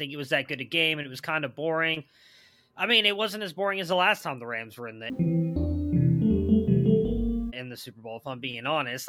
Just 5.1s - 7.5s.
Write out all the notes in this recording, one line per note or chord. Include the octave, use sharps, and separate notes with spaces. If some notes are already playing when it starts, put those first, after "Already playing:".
Already playing: C4
E3
E2 D4
C3 E3
A3
E2 G3
A3
C3 E3 G3
A3
G1 A#3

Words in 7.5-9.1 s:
in the Super Bowl, if I'm being honest.